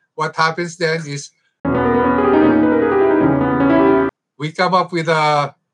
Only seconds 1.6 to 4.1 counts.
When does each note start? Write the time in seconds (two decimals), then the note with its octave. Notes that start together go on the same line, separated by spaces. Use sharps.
1.65 E2 B2 C#4
1.75 B3
1.84 A#4
1.94 B3
2.04 C#4
2.18 G#4
2.24 G4
2.33 D#4
2.43 A#2 C#4
2.52 D#4
2.63 B4
2.72 A#4
2.82 G#4
2.92 G4
3.01 E4
3.11 D#4
3.21 E2 C#3 E3 C#4
3.41 B3
3.60 C#4
3.70 E4
3.79 G4
3.89 E4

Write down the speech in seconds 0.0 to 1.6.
what happens then is